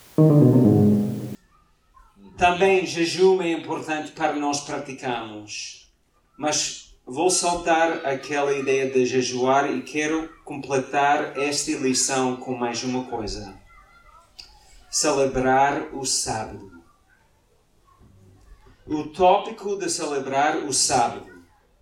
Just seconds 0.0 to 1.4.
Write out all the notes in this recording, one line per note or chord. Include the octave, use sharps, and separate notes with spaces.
D#3
D3
B2
C3
G#2